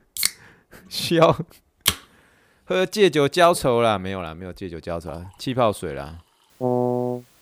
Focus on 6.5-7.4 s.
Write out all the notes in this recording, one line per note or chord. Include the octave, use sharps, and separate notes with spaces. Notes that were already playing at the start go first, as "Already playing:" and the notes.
B2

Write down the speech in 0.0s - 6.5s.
需要喝借酒浇愁啦，没有啦，没有借酒浇愁，气泡水啦。